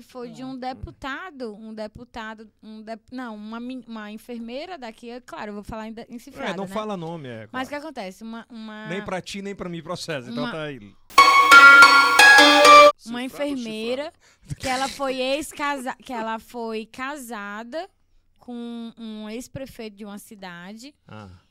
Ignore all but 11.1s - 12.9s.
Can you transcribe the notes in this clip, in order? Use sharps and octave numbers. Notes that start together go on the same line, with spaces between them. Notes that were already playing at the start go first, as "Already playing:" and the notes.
C#6
C#4
C#6
G#5
D4
D5